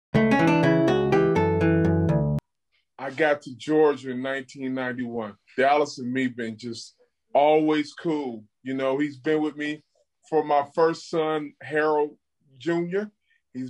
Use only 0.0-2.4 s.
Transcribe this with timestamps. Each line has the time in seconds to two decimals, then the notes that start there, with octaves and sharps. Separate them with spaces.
0.15 C#2 A3
0.31 C#4
0.39 E3
0.47 D4
0.63 C#3 E4
0.88 C#2 F#4
1.12 E3 G4
1.36 F#2 A4
1.61 E3
1.85 F#2
2.09 D2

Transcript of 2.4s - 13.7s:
I got to Georgia in 1991. Dallas and me been just always cool. You know, he's been with me for my first son, Harold Jr. He's